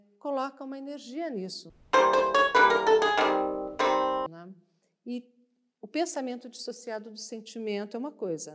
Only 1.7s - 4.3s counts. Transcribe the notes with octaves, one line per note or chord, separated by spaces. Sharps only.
E3 G3 A#3 C5
C5
C#5
E3 G3 A#3 B4
A#4
A4
G#4
D#3 G3 C4
D#3 G3 C4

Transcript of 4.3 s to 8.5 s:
Né? E o pensamento dissociado do sentimento é uma coisa.